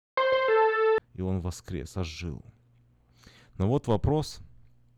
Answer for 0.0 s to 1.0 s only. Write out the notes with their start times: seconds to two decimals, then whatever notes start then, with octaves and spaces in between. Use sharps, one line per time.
0.17 C5
0.32 C5
0.48 A4